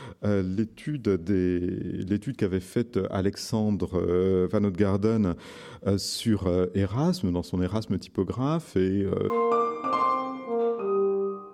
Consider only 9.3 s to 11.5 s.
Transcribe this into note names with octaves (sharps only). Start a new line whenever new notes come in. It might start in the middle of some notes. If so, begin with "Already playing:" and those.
Already playing: A#3 C6
D6
C4 D6
C6
D6
A#3
G3 D#6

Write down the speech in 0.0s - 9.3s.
l'étude des l'étude qu'avait faite Alexandre Van Garden sur Erasme dans son Erasme typographe et